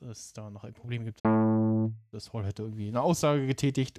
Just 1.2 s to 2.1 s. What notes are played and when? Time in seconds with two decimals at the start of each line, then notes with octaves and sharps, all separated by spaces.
1.25 A2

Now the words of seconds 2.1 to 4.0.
dass Hall hätte irgendwie eine Aussage getätigt